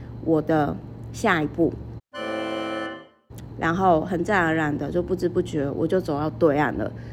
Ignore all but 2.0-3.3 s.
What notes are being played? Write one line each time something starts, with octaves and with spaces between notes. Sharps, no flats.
D#2 A2 C4 D5 C6 F#6